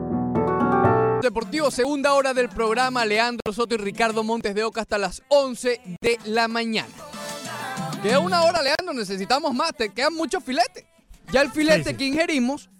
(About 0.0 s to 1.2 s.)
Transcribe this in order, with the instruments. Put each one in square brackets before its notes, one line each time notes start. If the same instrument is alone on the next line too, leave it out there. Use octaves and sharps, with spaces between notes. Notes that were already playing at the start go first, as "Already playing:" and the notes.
Already playing: [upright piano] E2 B2 F#3
B2 F#3
[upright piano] E2 [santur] A4
[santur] F#4
[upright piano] B2 F#3 [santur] C#4
[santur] G4
[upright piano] B1 [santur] A4